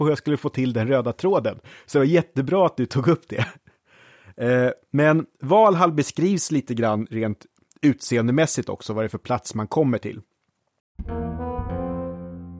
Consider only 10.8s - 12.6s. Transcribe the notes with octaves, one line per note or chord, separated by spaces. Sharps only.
F2
E2 A#3
B3
F#2
F2 C4